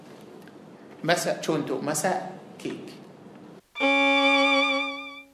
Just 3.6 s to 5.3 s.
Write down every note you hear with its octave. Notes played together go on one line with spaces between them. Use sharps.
C#4 D6